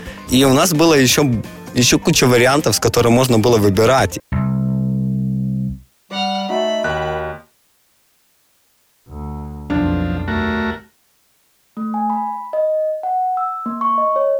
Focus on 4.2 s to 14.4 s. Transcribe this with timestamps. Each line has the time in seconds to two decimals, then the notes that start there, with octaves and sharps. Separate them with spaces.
4.32 C2
6.11 G3 D5 F#5 F6
6.49 A3 D#4 F#4 B5
6.84 D#2 D#3 F#6
9.07 D2
9.70 B1 F2 F3 D4
10.28 D#2 A3 F#4 A#4
11.77 A3
11.94 G#5
12.10 B5
12.53 D#5
13.03 F#5
13.37 E6
13.66 A#3
13.81 C#6
13.98 D#5
14.16 C#5